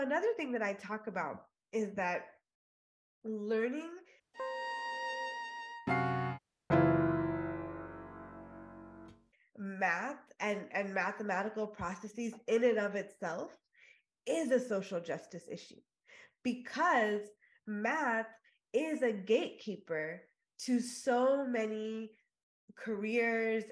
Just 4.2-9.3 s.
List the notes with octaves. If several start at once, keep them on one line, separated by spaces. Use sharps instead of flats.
C5 A#5
F#2 C3 F#4 F5 C7
F#1 E3 E4 F4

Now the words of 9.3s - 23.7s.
math and, and mathematical processes in and of itself is a social justice issue because math is a gatekeeper to so many careers